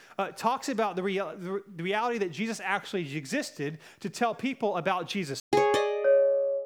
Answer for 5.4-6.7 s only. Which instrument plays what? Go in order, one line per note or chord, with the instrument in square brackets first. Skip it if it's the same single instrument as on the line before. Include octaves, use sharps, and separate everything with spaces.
[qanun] G#4 C#5
D5 D#5
[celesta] C#5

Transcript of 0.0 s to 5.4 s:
uh, talks about the, the, reality that Jesus actually existed to tell people about Jesus.